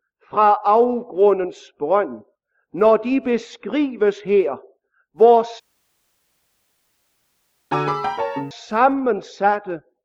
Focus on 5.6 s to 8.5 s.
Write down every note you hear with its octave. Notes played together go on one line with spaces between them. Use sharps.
D3 F#4 G#5 A#5 D6 E6
G#4 B5 D6 E6
G5 A#5 B5
A#4 C#5 A5
C#3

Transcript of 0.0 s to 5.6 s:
fra afgrundens brønd, når de beskrives her, hvor